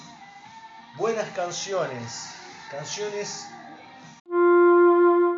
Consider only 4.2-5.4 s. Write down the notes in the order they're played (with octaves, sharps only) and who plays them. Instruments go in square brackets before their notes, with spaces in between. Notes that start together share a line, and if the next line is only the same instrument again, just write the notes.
[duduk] F4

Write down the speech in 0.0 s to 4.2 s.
Buenas canciones, canciones